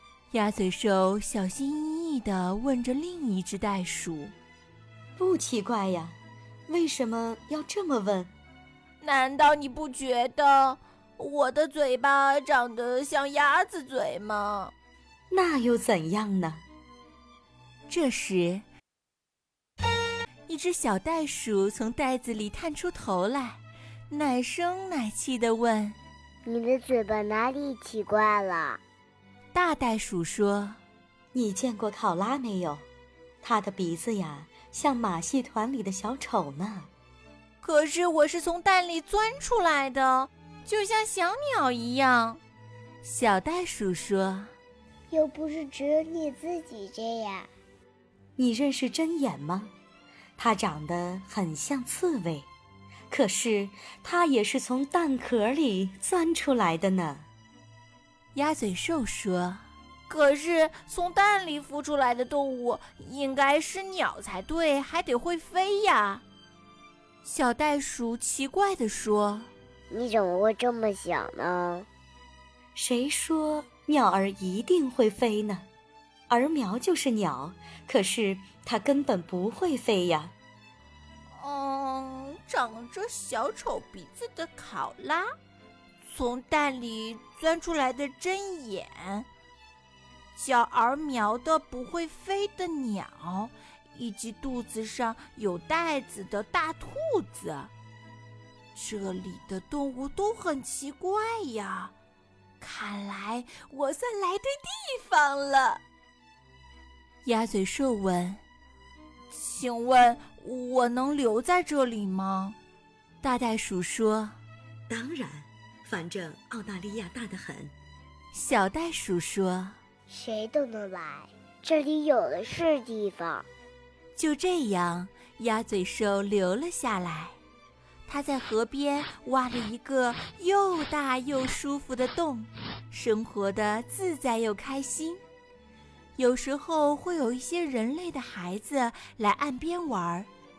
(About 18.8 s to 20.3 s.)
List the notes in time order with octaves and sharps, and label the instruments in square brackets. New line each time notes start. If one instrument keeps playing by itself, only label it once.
[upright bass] F#2 [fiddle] A#4 A#5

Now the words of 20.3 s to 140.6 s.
一只小袋鼠从袋子里探出头来，奶声奶气地问：“你的嘴巴哪里奇怪了？”大袋鼠说：“你见过考拉没有？它的鼻子呀，像马戏团里的小丑呢。”可是我是从蛋里钻出来的，就像小鸟一样。小袋鼠说：“又不是只有你自己这样。”你认识针眼吗？它长得很像刺猬，可是它也是从蛋壳里钻出来的呢。鸭嘴兽说：“可是从蛋里孵出来的动物应该是鸟才对，还得会飞呀。”小袋鼠奇怪地说：“你怎么会这么想呢？谁说鸟儿一定会飞呢？儿苗就是鸟，可是它根本不会飞呀。”嗯，长着小丑鼻子的考拉，从蛋里钻出来的针眼，叫儿苗的不会飞的鸟。以及肚子上有袋子的大兔子，这里的动物都很奇怪呀。看来我算来对地方了。鸭嘴兽问：“请问我能留在这里吗？”大袋鼠说：“当然，反正澳大利亚大得很。”小袋鼠说：“谁都能来，这里有的是地方。”就这样，鸭嘴兽留了下来。它在河边挖了一个又大又舒服的洞，生活的自在又开心。有时候会有一些人类的孩子来岸边玩，